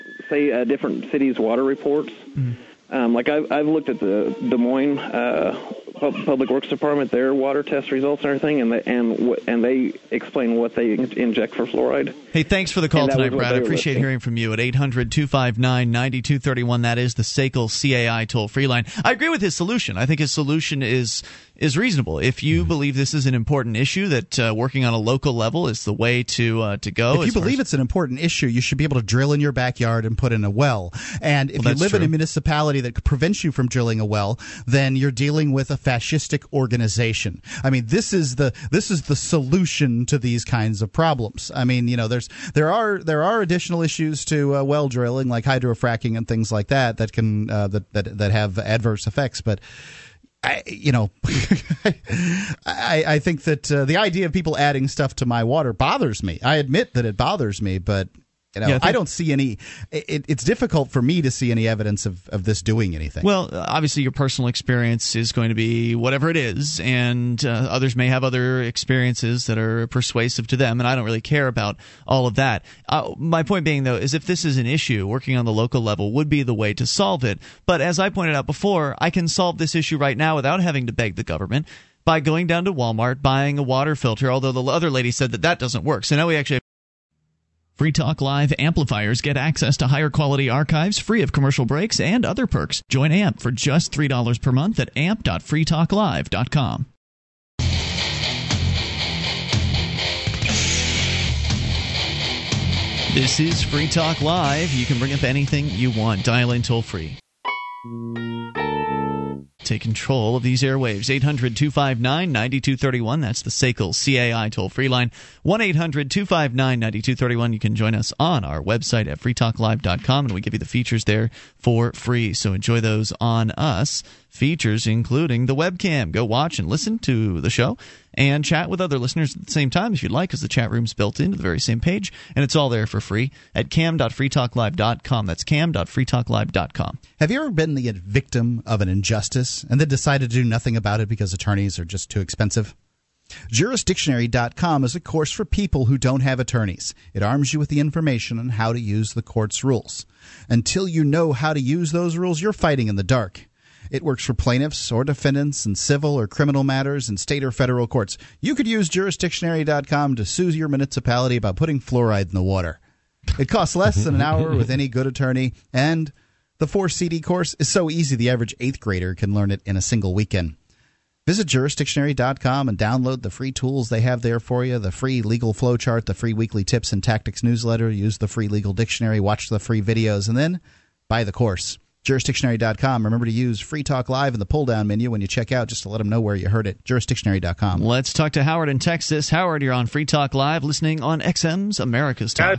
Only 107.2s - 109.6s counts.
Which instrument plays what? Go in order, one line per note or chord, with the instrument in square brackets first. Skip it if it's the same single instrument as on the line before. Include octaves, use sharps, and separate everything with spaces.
[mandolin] B5 C#6
[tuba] A#2
[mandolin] A#4
[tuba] D2 [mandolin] A4 A#4 A5
[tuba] C#2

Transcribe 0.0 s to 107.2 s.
say uh, different cities' water reports. Um, like I've I've looked at the Des Moines uh, Public Works Department, their water test results and everything, and they, and and they explain what they inject for fluoride. Hey, thanks for the call And tonight, Brad. I appreciate listing. hearing from you at 800 259 9231. That is the SACL CAI toll free line. I agree with his solution. I think his solution is is reasonable. If you Mm-hmm. believe this is an important issue, that uh, working on a local level is the way to uh, to go. if you believe as- it's an important issue, you should be able to drill in your backyard and put in a well. And if Well, you that's live in a municipality that prevents you from drilling a well, then you're dealing with a fascistic organization. I mean, this is the this is the solution to these kinds of problems. I mean, you know, there's there are there are additional issues to uh, well drilling like hydrofracking and things like that that can uh, that, that that have adverse effects, but. I, you know, I, I think that uh, the idea of people adding stuff to my water bothers me. I admit that it bothers me, but you know, Yeah, I I, don't see any. It, it's difficult for me to see any evidence of, of this doing anything. Well, obviously, your personal experience is going to be whatever it is, and uh, others may have other experiences that are persuasive to them, and I don't really care about all of that. Uh, my point being, though, is if this is an issue, working on the local level would be the way to solve it. But as I pointed out before, I can solve this issue right now without having to beg the government by going down to Walmart, buying a water filter, although the other lady said that that doesn't work. So now we actually have Free Talk Live amplifiers get access to higher quality archives free of commercial breaks and other perks. Join AMP for just $3 per month at amp.freetalklive.com. This is Free Talk Live. You can bring up anything you want. Dial in toll free.